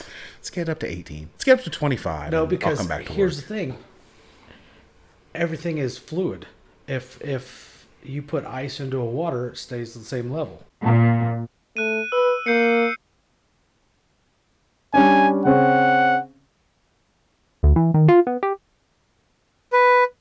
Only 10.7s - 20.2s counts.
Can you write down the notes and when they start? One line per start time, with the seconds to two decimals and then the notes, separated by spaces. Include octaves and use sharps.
10.84 A#2
11.77 A3 F#6 D#7
12.12 B4 E6
12.46 A#3 G6 C7 C#7
14.94 G3 C#4 D4 G#5
15.45 C#3 C4 C#4 F#5
17.63 D2
17.76 E3
17.94 D#3
18.08 F4
18.27 B3
18.43 G4
19.73 B4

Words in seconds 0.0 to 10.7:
Let's get up to eighteen. Let's get up to twenty five. No, because I'll come back to here's work. the thing. Everything is fluid. If if you put ice into a water, it stays the same level.